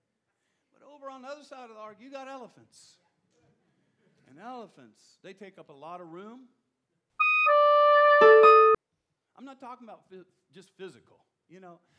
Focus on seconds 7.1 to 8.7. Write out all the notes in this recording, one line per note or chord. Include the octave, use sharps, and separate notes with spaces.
D#6
D5
A4
D#6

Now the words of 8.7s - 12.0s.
I'm not talking about just physical. You know,